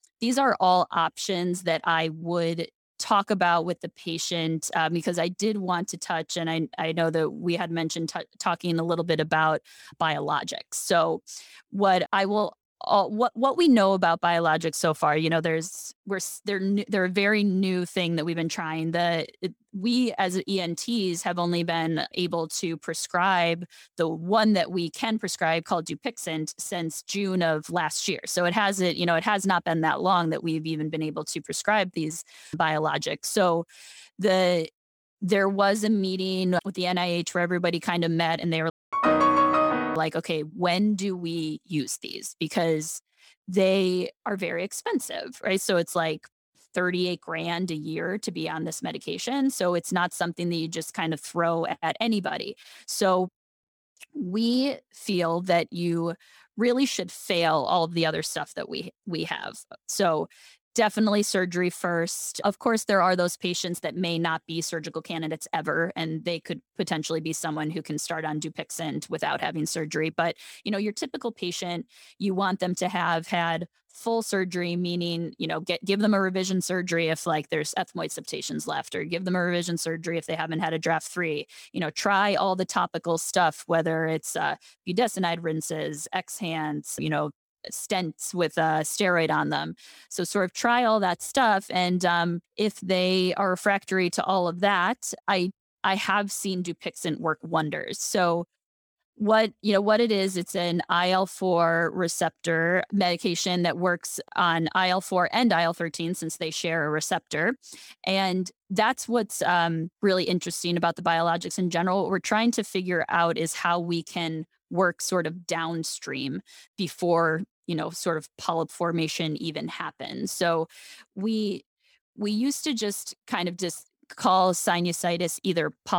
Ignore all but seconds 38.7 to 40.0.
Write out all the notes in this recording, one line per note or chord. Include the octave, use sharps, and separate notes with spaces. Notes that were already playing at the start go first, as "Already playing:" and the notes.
C#6
F#2 D#3 B3 D#5 D#6
C#5 C#6
C#5 C#6
D#5 D#6
D#3 B3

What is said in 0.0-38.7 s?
these are all options that I would talk about with the patient um, because I did want to touch, and I, I know that we had mentioned t- talking a little bit about biologics. So, what I will all what what we know about biologics so far you know there's we're they're they're a very new thing that we've been trying that we as ENTs have only been able to prescribe the one that we can prescribe called Dupixent since June of last year so it hasn't you know it has not been that long that we've even been able to prescribe these biologics so the there was a meeting with the NIH where everybody kind of met and they were